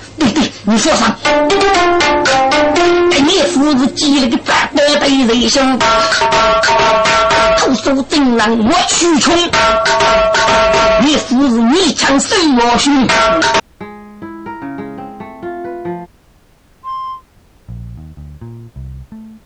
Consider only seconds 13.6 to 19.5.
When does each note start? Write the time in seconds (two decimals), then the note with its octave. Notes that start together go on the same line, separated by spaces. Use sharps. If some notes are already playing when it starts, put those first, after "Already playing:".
13.81 G#3
14.22 E4
14.46 A#4
14.62 C#3
14.78 G#3
14.98 C4
15.20 A3
15.43 F4
15.64 B4
15.85 F3
16.84 C6
17.69 A#1
17.97 D#2
18.17 D2
18.41 A#2
18.76 C2
19.12 A3